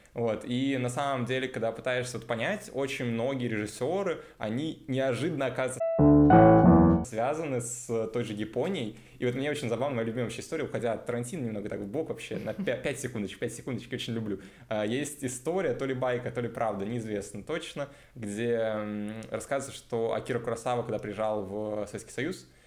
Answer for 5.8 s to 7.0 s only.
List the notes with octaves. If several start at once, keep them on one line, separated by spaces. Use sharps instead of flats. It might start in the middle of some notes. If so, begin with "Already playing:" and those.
Already playing: E5
D2 D3
A1 A2 E3 F#5
F#1 E2 E3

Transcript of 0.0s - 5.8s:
Вот, и на самом деле, когда пытаешься вот понять, очень многие режиссеры, они неожиданно оказываются